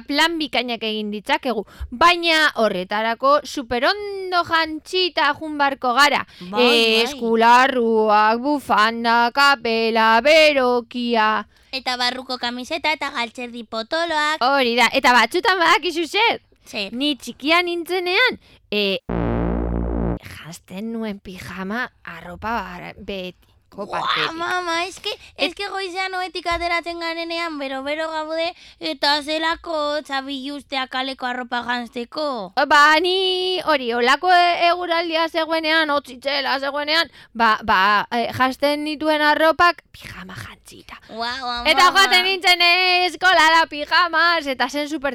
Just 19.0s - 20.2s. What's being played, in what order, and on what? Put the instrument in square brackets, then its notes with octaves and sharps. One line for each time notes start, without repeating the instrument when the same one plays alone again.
[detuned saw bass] A#1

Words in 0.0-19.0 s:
plan bikainak egin ditzakegu. Baina horretarako superondo jantzita jun barko gara. Bai, bai. Eskularruak, bufanda, kapela, berokia. Eta barruko kamiseta eta galtzerdi potoloak. Hori da, eta batzutan badakizu zer. Zer, Ni txikia nintzenean, e,